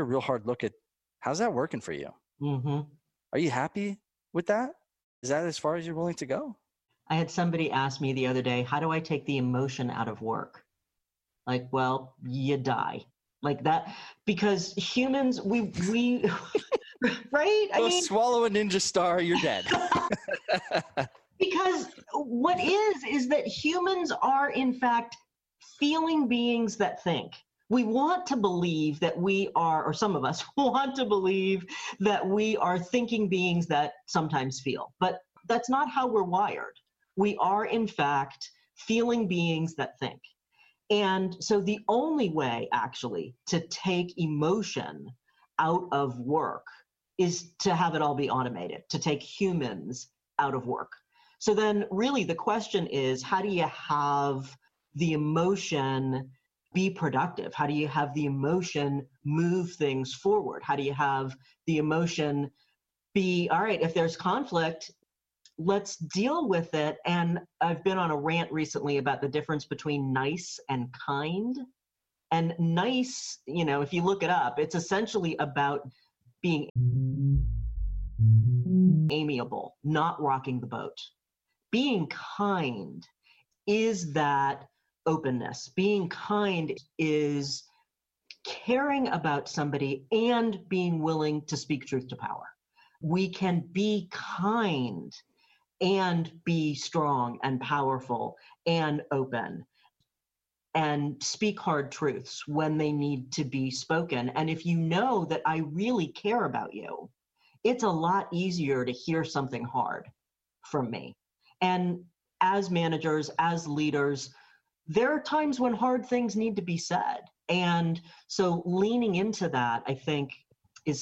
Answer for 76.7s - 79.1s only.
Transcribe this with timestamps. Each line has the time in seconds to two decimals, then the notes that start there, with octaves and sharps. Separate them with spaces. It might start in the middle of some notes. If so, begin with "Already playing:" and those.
76.76 B2
76.92 C3
77.13 C#3
77.34 A1
77.76 F#1
78.19 A2
78.43 B2
78.65 F#3
78.87 D#3